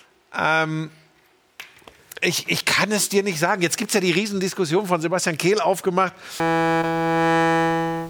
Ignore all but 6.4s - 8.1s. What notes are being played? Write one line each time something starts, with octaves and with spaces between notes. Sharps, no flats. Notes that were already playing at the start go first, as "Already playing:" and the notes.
Already playing: E3
E3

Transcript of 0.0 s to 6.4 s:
Ähm, ich, ich kann es dir nicht sagen. Jetzt gibt es ja die Riesendiskussion von Sebastian Kehl aufgemacht,